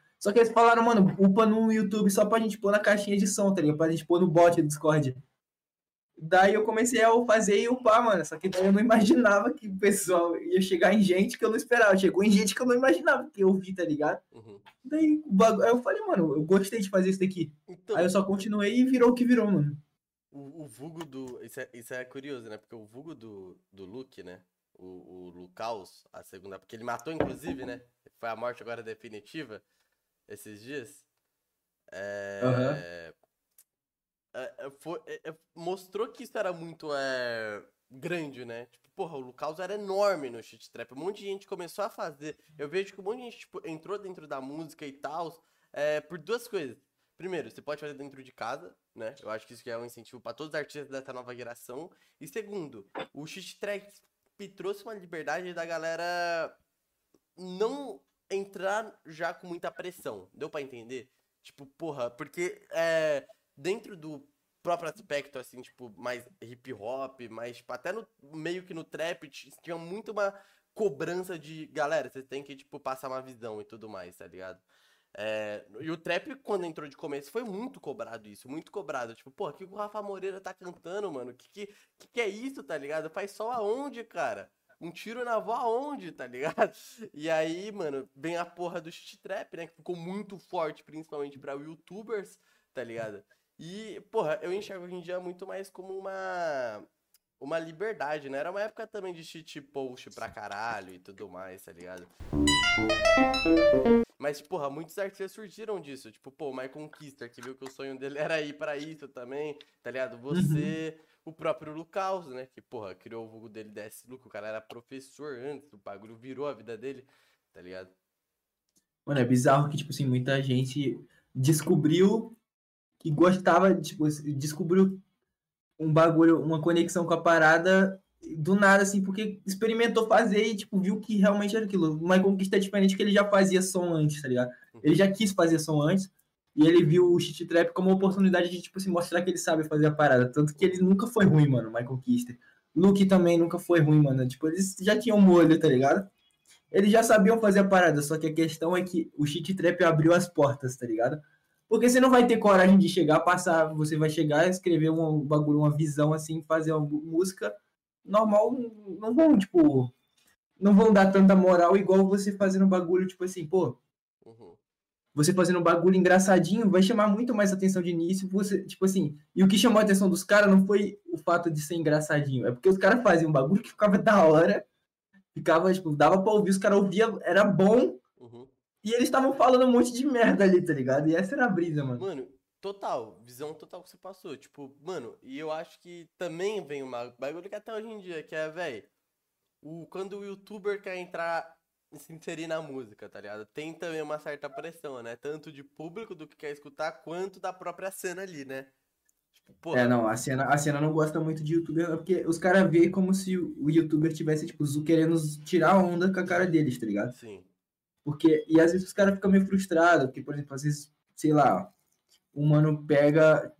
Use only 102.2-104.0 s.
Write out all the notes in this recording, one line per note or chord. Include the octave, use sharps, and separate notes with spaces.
D2
B5
F5
A2
D#5
E5
C4
E6
E3
D5
C3
A#3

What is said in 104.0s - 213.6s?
Mas, porra, muitos artistas surgiram disso. Tipo, pô, o Michael Kister, que viu que o sonho dele era ir para isso também, tá ligado? Você, uhum. O próprio Lucas, né? Que, porra, criou o vulgo dele DS Luke, o cara era professor antes, o bagulho virou a vida dele, tá ligado? Mano, é bizarro que, tipo assim, muita gente descobriu que gostava, tipo, descobriu um bagulho, uma conexão com a parada do nada, assim, porque experimentou fazer e, tipo, viu que realmente era aquilo. Michael Conquista diferente que ele já fazia som antes, tá ligado? Ele já quis fazer som antes e ele viu o Shit Trap como uma oportunidade de, tipo, se mostrar que ele sabe fazer a parada. Tanto que ele nunca foi ruim, mano, Michael Kister. Luke também nunca foi ruim, mano. Tipo, eles já tinham molho, tá ligado? Eles já sabiam fazer a parada, só que a questão é que o Shit Trap abriu as portas, tá ligado? Porque você não vai ter coragem de chegar, passar, você vai chegar, escrever um bagulho, uma visão assim, fazer uma música normal, não vão, tipo, não vão dar tanta moral igual você fazendo um bagulho, tipo assim, pô. Uhum. Você fazendo um bagulho engraçadinho vai chamar muito mais atenção de início. Você, tipo assim, e o que chamou a atenção dos caras não foi o fato de ser engraçadinho, é porque os caras faziam um bagulho que ficava da hora, ficava, tipo, dava pra ouvir, os caras ouviam, era bom. Uhum. E eles estavam falando um monte de merda ali, tá ligado? E essa era a brisa, mano. Mano, total, visão total que você passou. Tipo, mano, e eu acho que também vem uma bagulho que até hoje em dia, que é, velho, o, quando o youtuber quer entrar se inserir na música, tá ligado? Tem também uma certa pressão, né? Tanto de público do que quer escutar, quanto da própria cena ali, né? Tipo, é, não, a cena, a cena não gosta muito de youtuber, porque os caras veem como se o youtuber tivesse, tipo, querendo tirar onda com a cara deles, tá ligado? Sim. Porque, e às vezes os caras ficam meio frustrados, porque, por exemplo, às vezes, sei lá, o mano pega.